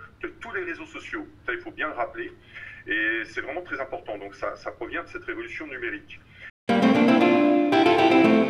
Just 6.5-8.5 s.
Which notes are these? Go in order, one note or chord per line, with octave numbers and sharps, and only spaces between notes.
G3 A#3
A3 C4
A#3 D4
C4 E4
D4 F4
E4 G4
F4 A4
E4 G4
C4 E4
A3 C4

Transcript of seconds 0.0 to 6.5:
de tous les réseaux sociaux. Ça, il faut bien le rappeler. Et c'est vraiment très important. Donc ça, ça provient de cette révolution numérique.